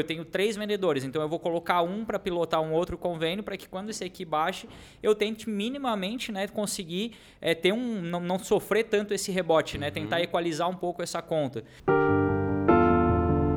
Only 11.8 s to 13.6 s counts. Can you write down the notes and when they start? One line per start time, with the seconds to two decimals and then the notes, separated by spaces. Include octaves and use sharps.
11.88 D3 G4 A#4
12.08 G2
12.28 G2
12.48 G2
12.68 E2 F4 A4
12.88 E2
13.09 E1
13.29 D3